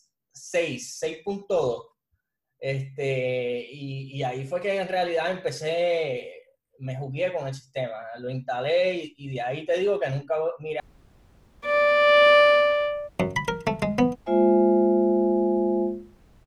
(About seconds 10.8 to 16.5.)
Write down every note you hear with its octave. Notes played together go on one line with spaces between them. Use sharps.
D5
F#2
B5
A#4
A3
G#3
B3
G#3 A#3 F4 C5 E5 G#5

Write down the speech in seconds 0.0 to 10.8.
6, 6.2. Este, y, y ahí fue que en realidad empecé me jugué con el sistema, lo instalé y, de ahí te digo que nunca miré